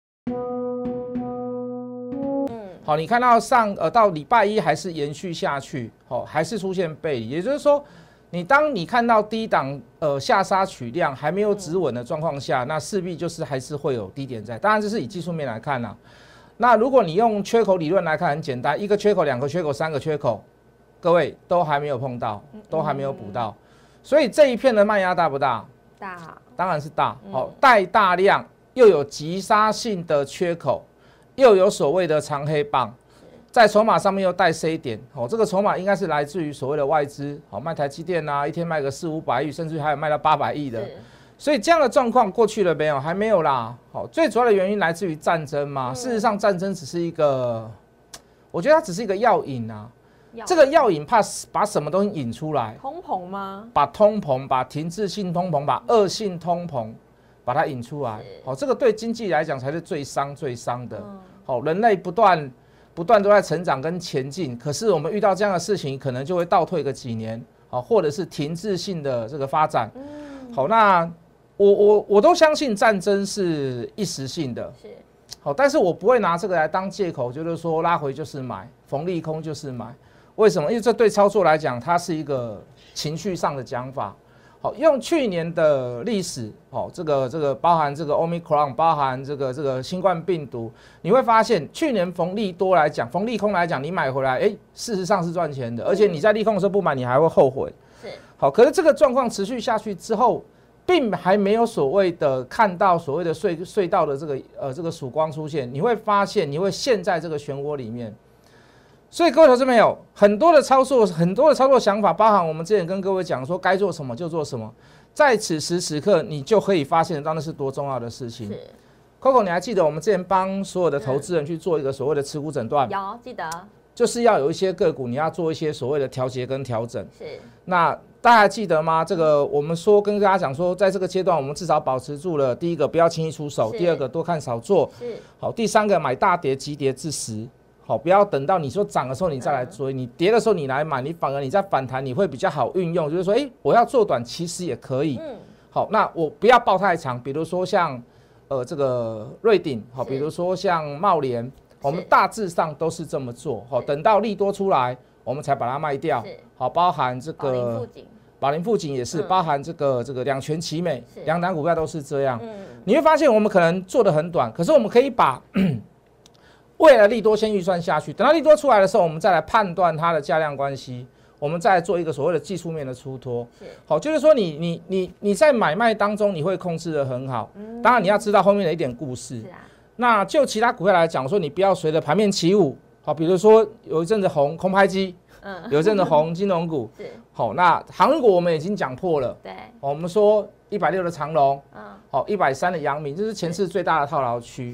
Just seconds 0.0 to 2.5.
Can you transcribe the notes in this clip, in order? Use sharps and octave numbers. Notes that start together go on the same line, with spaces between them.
B3
B3
B3
C#4
B3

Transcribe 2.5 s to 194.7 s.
嗯。好，你看到上呃到礼拜一还是延续下去，好，还是出现背离，也就是说。你当你看到低档呃下杀取量还没有止稳的状况下，那势必就是还是会有低点在。当然这是以技术面来看呐。那如果你用缺口理论来看，很简单，一个缺口、两个缺口、三个缺口，各位都还没有碰到，都还没有补到。所以这一片的卖压大不大？大，当然是大。好，带大量又有急杀性的缺口，又有所谓的长黑棒。在筹码上面又带 C 点，哦，这个筹码应该是来自于所谓的外资，哦卖台积电呐，一天卖个四五百亿，甚至还有卖到八百亿的，所以这样的状况过去了没有？还没有啦。好，最主要的原因来自于战争嘛。事实上，战争只是一个，我觉得它只是一个药引啊。这个药引怕把什么东西引出来？通膨吗？把通膨，把停滞性通膨，把恶性通膨，把它引出来。好，这个对经济来讲才是最伤、最伤的。好，人类不断。不断都在成长跟前进，可是我们遇到这样的事情，可能就会倒退个几年，好，或者是停滞性的这个发展。嗯，好，那我我我都相信战争是一时性的，是好，但是我不会拿这个来当借口，就是说拉回就是买，逢利空就是买。为什么？因为这对操作来讲，它是一个情绪上的讲法。好，用去年的历史，好，这个这个包含这个 Omicron，包含这个这个新冠病毒，你会发现去年逢利多来讲，逢利空来讲，你买回来，哎，事实上是赚钱的，而且你在利空的时候不买，你还会后悔。是，好，可是这个状况持续下去之后，并还没有所谓的看到所谓的隧隧道的这个呃这个曙光出现，你会发现你会陷在这个漩涡里面。所以各位投资朋友，很多的操作，很多的操作想法，包含我们之前跟各位讲说，该做什么就做什么，在此时此刻，你就可以发现到那是多重要的事情。，Coco，你还记得我们之前帮所有的投资人去做一个所谓的持股诊断？有，记得。就是要有一些个股，你要做一些所谓的调节跟调整。是。那大家还记得吗？这个我们说跟大家讲说，在这个阶段，我们至少保持住了第一个，不要轻易出手；第二个，多看少做。是。好，第三个，买大跌急跌至十。好，不要等到你说涨的时候你再来追，你跌的时候你来买，你反而你在反弹你会比较好运用。就是说，哎，我要做短其实也可以。嗯。好，那我不要抱太长，比如说像，呃，这个瑞鼎，好，比如说像茂联，我们大致上都是这么做。好，等到利多出来，我们才把它卖掉是。好，包含这个锦，宝林富锦也是，嗯包含这个这个两全其美，两档股票都是这样。嗯，你会发现我们可能做的很短，可是我们可以把未来利多先预算下去，等到利多出来的时候，我们再来判断它的价量关系，我们再来做一个所谓的技术面的出脱。是好，就是说你你你你在买卖当中你会控制的很好，嗯当然你要知道后面的一点故事是。啊，那就其他股票来讲，我说你不要随着盘面起舞。好，比如说有一阵子红空拍机，嗯，有一阵子红金融股。是，好，那航运股我们已经讲破了。对，我们说一百六的长隆，嗯，好一百三的阳明，这是前次最大的套牢区。